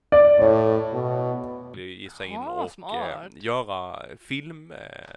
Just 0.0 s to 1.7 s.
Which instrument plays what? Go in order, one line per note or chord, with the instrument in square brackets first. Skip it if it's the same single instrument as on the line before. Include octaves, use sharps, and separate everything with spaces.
[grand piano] D5
[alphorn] A2 [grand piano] C#5
[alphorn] B2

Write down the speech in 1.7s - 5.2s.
ville ge sig in och eh, göra film eh,